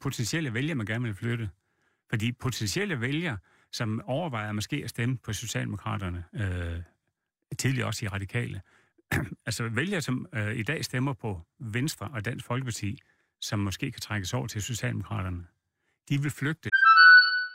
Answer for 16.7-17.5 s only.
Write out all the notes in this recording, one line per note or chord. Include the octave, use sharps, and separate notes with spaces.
G6
E6
F#6